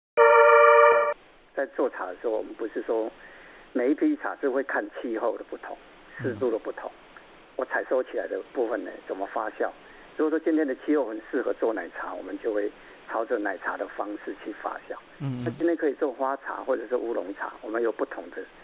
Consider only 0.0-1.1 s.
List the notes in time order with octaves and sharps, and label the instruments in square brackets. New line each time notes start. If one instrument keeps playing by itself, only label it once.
[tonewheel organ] A#4 D5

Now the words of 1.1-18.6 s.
在做茶的时候，我们不是说每一批茶是会看气候的不同、湿度的不同，我采收起来的部分呢怎么发酵。如果说今天的气候很适合做奶茶，我们就会朝着奶茶的方式去发酵。嗯，那今天可以做花茶或者是乌龙茶，我们有不同的